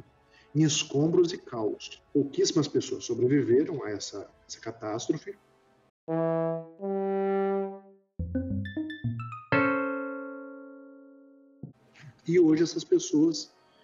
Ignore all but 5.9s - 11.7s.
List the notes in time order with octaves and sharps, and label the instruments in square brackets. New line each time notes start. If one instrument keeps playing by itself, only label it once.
[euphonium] E3
G3
[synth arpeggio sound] F2
C4
G2
A6
D#4
A6
A#2
E6
D#6
[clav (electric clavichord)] C#4 A4 C5